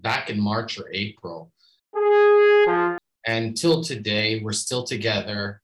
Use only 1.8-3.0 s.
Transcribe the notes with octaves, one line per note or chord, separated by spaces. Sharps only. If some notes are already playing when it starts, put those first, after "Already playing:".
G#4
F3